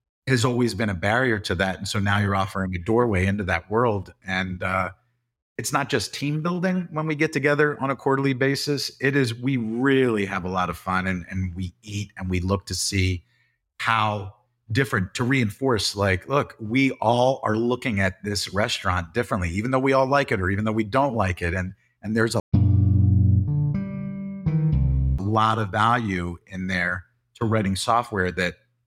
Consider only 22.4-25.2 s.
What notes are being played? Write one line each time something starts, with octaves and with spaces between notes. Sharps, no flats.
F#2 A#2 D4
D3
G3
D#3 E3
C2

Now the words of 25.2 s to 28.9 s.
lot of value in there to writing software that